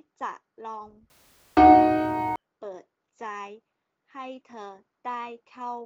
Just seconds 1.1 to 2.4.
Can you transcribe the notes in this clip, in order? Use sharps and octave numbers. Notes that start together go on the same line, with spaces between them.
D#4 F#4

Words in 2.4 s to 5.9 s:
เปิดใจให้เธอได้เข้า